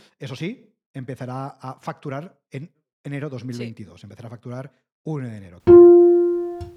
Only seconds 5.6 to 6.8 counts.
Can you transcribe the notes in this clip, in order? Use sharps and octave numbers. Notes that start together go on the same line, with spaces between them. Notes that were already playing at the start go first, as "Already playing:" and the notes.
F4